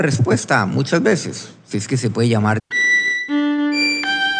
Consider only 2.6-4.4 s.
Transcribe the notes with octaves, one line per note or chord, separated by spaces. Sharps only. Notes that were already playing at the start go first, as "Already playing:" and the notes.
B6
D4
D7
G5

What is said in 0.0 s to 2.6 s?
respuesta muchas veces, si es que se puede llamar